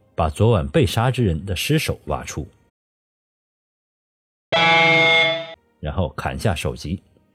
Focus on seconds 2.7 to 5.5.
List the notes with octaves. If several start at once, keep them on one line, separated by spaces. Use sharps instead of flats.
E5 G#5